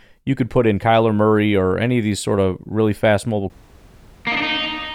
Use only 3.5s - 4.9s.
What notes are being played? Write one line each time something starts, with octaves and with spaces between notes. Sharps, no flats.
A#3
D#4
D4
D#4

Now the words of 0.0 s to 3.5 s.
you could put in Kyler Murray or any of these sort of really fast mobile